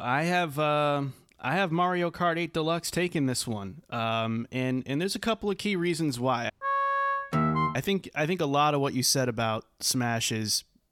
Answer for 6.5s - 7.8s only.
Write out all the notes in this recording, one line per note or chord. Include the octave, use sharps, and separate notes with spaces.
C#5
D#2 E5
C6